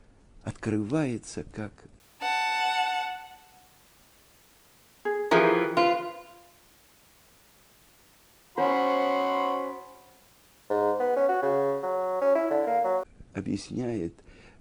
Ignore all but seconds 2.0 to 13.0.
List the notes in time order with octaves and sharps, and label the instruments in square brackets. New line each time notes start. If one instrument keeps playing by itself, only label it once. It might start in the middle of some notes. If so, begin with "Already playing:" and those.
[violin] F#5 A5
[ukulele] G#4
[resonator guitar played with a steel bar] E3 F3 [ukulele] G4 G#4 A#4
[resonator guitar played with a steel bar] F4 [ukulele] B4 C5
[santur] C#4 C5 [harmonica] F#4 B5 C6
[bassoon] G#2
B3
C#4
F#4
C#3
F#3
C#4
E4
D3
A#3
F#3